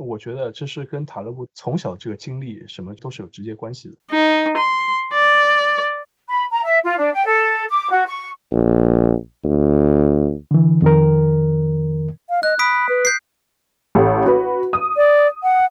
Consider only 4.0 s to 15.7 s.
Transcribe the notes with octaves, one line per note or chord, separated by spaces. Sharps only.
D#4
C6
D5
B5
A#5
E5
F4
D4
G5
A4
D6
F#4
C#6
A#1
D2
D3 E3
F2 D#3 A#4
F5
D#5 F#6
B5 D#6 B6 D7
B4
G6 C7
A1 G4 A4
F#4 B4
D#6
D5
F#5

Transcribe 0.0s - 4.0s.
我觉得这是跟塔勒布从小这个经历什么都是有直接关系的。